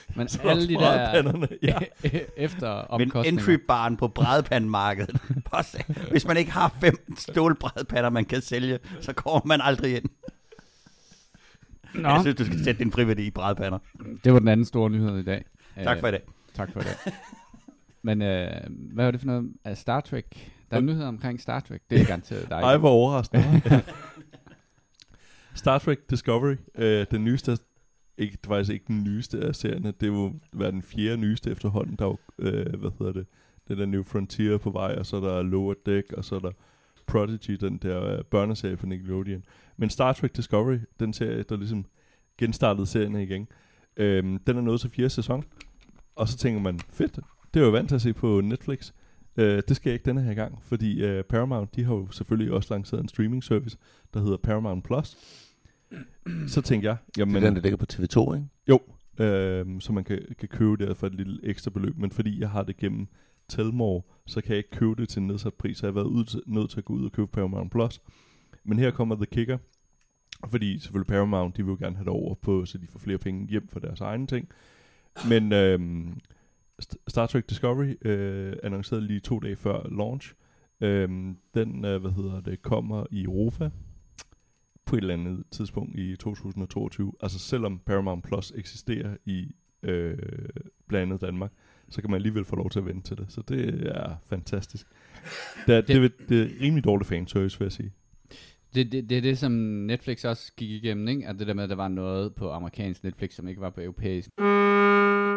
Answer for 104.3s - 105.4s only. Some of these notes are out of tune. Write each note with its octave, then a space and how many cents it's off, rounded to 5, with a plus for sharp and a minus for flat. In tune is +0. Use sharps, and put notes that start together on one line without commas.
G#3 -45